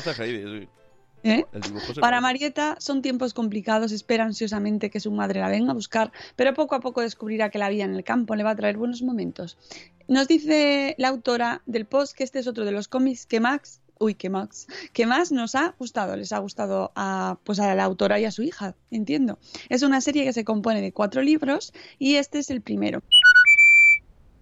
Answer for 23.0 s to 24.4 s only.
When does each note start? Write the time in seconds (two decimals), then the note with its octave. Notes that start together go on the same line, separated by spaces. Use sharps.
23.12 F#7
23.23 F#6
23.35 F#6
23.46 D7
23.57 D7